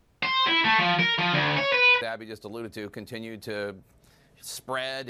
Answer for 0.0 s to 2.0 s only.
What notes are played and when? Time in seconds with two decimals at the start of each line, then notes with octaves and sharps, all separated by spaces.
0.23 C5
0.47 E4
0.65 A3
0.79 F3
0.99 A#4
1.19 F3
1.34 D2
1.58 C#5
1.73 B4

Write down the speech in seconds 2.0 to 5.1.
Abby just alluded to, continued to spread